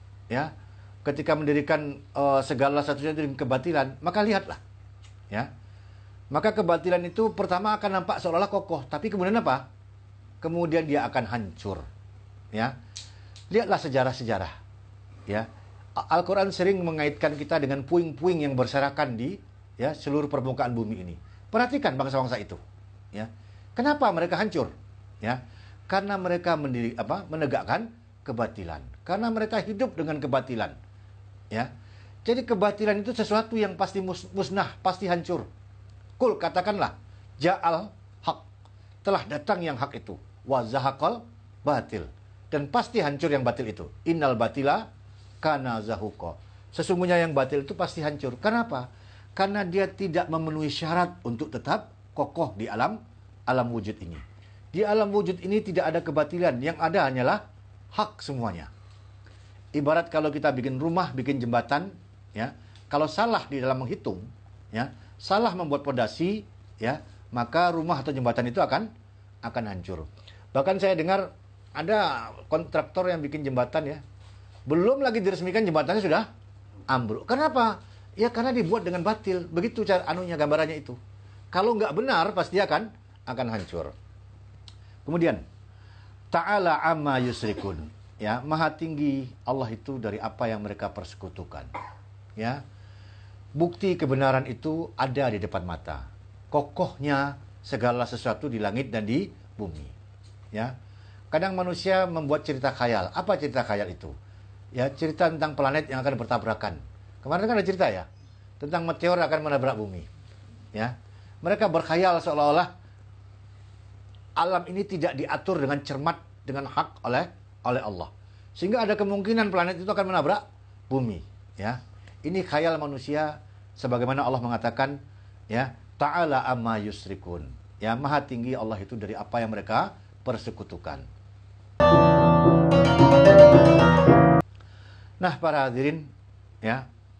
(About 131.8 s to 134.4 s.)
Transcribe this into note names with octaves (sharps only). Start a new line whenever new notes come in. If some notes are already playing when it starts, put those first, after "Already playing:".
Already playing: E2 D4
C#3 E3
E2
C#3 E3
E2 C#4
A#3
C#3 E3 A#3
C#4
E2 G3
A#3
C#3 E3 D4
E4
E2 A#4
C#5
C#3 E3 A#3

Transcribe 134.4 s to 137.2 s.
Nah, para hadirin, ya,